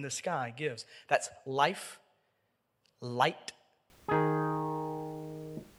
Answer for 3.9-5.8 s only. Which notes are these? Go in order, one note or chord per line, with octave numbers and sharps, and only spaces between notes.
D#3 G#4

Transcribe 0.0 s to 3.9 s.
the sky gives that's life, light,